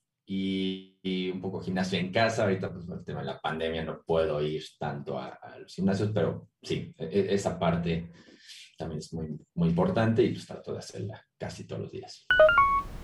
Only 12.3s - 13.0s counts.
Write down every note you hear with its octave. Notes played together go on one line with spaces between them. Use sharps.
F#6
D#5
F6
C#6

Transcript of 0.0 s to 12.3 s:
Y, y, un poco gimnasio en casa. Ahorita, pues, el tema de la pandemia, no puedo ir tanto a, a los gimnasios, pero sí, e, e, esa parte también es muy, muy importante y pues trato de hacerla casi todos los días.